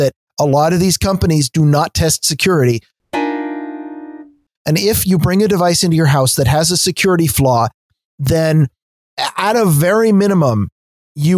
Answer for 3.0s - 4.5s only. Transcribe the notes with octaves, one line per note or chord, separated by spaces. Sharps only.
D4 D#4 F4 A#4 E5 G#5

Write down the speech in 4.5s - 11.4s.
And if you bring a device into your house that has a security flaw, then at a very minimum, you